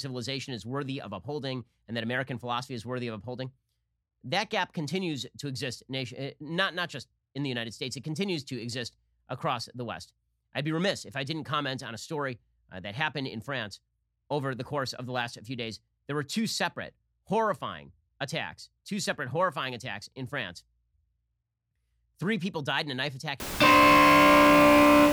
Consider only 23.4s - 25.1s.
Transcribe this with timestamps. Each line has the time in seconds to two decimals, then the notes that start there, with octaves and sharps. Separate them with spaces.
23.62 D4 C5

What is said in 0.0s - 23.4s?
civilization is worthy of upholding and that American philosophy is worthy of upholding, that gap continues to exist, nation, eh, not, not just in the United States, it continues to exist across the West. I'd be remiss if I didn't comment on a story uh, that happened in France over the course of the last few days. There were two separate, horrifying attacks, two separate, horrifying attacks in France. Three people died in a knife attack